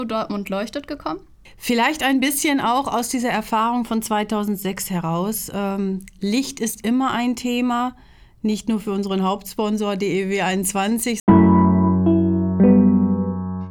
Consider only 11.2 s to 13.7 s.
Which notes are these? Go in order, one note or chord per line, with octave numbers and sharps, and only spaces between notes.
F#2 A3 E4 B5
E4
G3 B3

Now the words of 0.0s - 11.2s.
Dortmund leuchtet gekommen? Vielleicht ein bisschen auch aus dieser Erfahrung von 2006 heraus. Ähm, Licht ist immer ein Thema nicht nur für unseren Hauptsponsor DEW21,